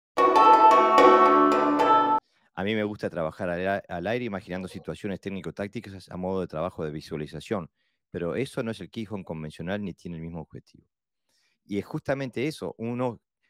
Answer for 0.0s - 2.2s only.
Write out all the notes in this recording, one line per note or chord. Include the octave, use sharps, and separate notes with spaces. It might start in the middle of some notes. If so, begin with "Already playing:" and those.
E3 F#4
A4
E3
A4
A3 F#4
A3 F#4
D3
D3
B2 A4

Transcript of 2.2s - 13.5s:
A mí me gusta trabajar al aire imaginando situaciones técnico-tácticas a modo de trabajo de visualización, pero eso no es el Quijón convencional ni tiene el mismo objetivo. Y es justamente eso, uno